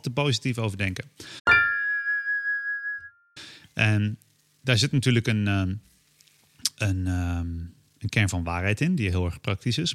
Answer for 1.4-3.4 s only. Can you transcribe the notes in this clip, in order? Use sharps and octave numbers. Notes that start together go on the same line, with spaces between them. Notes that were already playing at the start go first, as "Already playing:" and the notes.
F6 G#6 A6 D7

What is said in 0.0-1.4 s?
te positief over denken.